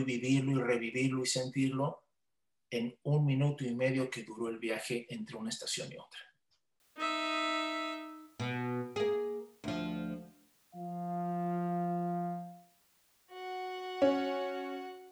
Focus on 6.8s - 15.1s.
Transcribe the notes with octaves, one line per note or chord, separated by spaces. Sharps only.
D#4 E5
B2
A#3 G#4
D2 F3
F3 F5
F#4 F#5
C#4